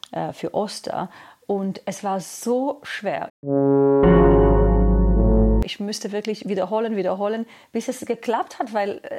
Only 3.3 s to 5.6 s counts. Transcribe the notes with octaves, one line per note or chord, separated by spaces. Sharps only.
C#3
G#1 F3 F#3
A2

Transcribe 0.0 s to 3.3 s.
für Oster. Und es war so schwer.